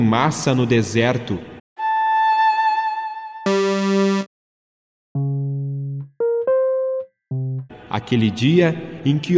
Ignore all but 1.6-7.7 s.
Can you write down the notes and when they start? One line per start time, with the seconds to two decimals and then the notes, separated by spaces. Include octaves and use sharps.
1.79 A5
3.46 G3
5.15 C#3
6.20 A#4
6.47 C5
7.31 C3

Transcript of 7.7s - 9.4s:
aquele dia em que